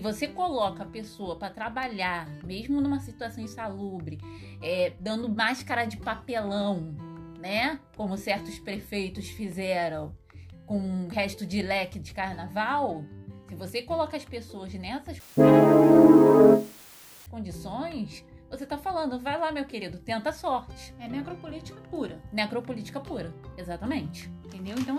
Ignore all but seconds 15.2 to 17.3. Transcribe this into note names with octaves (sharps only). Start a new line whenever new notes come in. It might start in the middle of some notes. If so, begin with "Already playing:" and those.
D3 A3 C4 D#4 E4 G#4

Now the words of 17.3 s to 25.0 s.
condições, você tá falando, vai lá, meu querido, tenta a sorte. É necropolítica pura. Necropolítica pura, exatamente. Entendeu? Então,